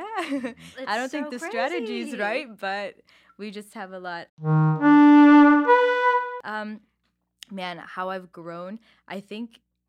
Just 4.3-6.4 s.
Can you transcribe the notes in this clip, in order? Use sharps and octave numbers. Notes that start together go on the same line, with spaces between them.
D#3
D4
B4